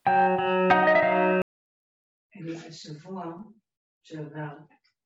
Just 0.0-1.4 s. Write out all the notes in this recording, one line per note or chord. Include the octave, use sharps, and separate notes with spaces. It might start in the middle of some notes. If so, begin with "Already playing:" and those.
F#3 G5
F#3
D#4 F#5
D#5
E5
F#3 F5